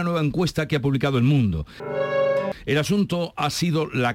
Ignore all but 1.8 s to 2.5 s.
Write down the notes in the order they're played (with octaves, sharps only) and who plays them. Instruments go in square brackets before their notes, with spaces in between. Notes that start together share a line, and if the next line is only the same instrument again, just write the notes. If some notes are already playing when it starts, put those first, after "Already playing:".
Already playing: [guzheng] E2 B2 D3 G3
[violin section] C#5
[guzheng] G3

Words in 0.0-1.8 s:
nueva encuesta que ha publicado El Mundo.